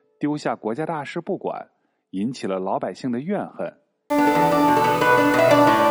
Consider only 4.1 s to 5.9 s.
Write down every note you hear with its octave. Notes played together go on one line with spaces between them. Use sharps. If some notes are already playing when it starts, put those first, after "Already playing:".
Already playing: D4
B3
A4
E2
D4
B2
A4
B3
B2 B4
D4
B2 E5
D4 D5
A2